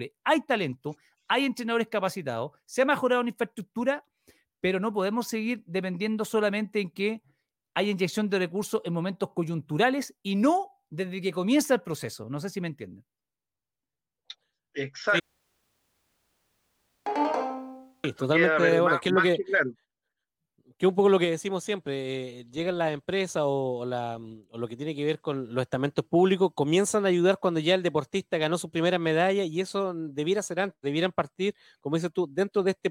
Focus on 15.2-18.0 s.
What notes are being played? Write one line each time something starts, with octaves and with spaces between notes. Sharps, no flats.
G#4
D4
D#4
C4